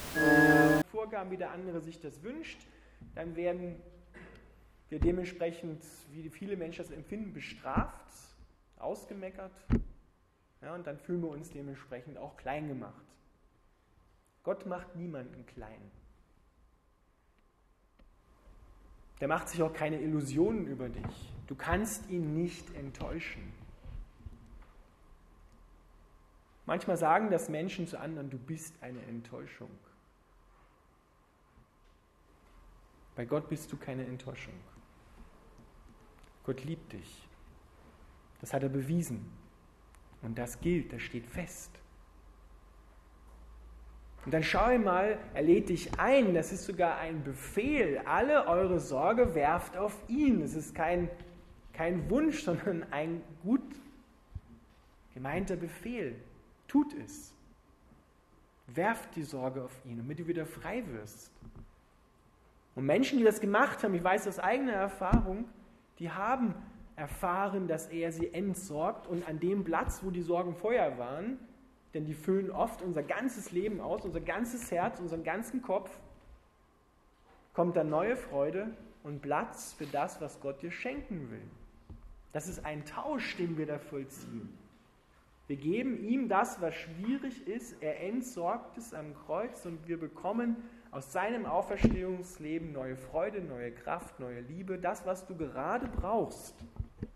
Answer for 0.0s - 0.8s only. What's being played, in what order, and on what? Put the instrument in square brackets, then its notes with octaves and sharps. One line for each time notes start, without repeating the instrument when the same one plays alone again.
[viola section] D3 [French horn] D#3 [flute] G#6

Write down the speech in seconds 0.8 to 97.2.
Vorgaben, wie der andere sich das wünscht, dann werden wir dementsprechend, wie viele Menschen das empfinden, bestraft, ausgemeckert, ja, und dann fühlen wir uns dementsprechend auch klein gemacht. Gott macht niemanden klein. Der macht sich auch keine Illusionen über dich. Du kannst ihn nicht enttäuschen. Manchmal sagen das Menschen zu anderen, du bist eine Enttäuschung. Bei Gott bist du keine Enttäuschung. Gott liebt dich. Das hat er bewiesen. Und das gilt, das steht fest. Und dann schau mal, er lädt dich ein, das ist sogar ein Befehl. Alle eure Sorge werft auf ihn. Es ist kein, kein Wunsch, sondern ein gut gemeinter Befehl. Tut es. Werft die Sorge auf ihn, damit du wieder frei wirst. Und Menschen, die das gemacht haben, ich weiß aus eigener Erfahrung, die haben erfahren, dass er sie entsorgt und an dem Platz, wo die Sorgen vorher waren, denn die füllen oft unser ganzes Leben aus, unser ganzes Herz, unseren ganzen Kopf, kommt dann neue Freude und Platz für das, was Gott dir schenken will. Das ist ein Tausch, den wir da vollziehen. Wir geben ihm das, was schwierig ist, er entsorgt es am Kreuz und wir bekommen aus seinem Auferstehungsleben neue Freude, neue Kraft, neue Liebe, das, was du gerade brauchst